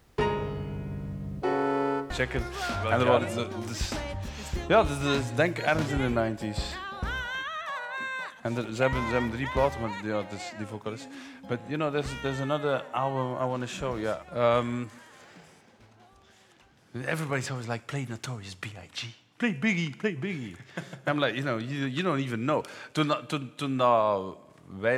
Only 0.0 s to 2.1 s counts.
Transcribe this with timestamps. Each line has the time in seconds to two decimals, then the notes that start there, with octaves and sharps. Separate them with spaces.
0.18 G1 C2 F#2 G#3 A#5
1.43 C#3 F#4 A4 B4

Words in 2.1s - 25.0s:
checken. En er waren, dat? dus, ja, dus, dus, denk ergens in de 90s. En er- ze, hebben, ze hebben drie platen, maar ja, dus die vocalist. But you know, there's, there's another album I want to show, yeah. Um, everybody's always like, play Notorious B.I.G. Play Biggie, play Biggie. I'm like, you know, you, you don't even know. Toen, toen, wij